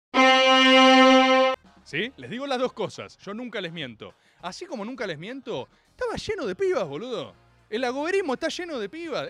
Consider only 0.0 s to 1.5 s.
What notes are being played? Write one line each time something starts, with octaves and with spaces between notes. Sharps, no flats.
C4